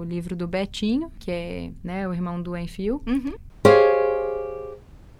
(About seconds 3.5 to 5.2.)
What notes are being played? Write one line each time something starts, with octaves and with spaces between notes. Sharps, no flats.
G4 G#4 C5 C#5 D#5 F5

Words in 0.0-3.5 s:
livro do Betinho, que é né, o irmão do Enfio. Uhum.